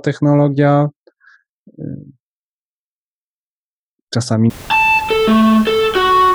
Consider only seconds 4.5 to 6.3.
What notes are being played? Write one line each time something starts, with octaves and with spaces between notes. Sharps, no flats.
A5
A4
A3
A4
F#4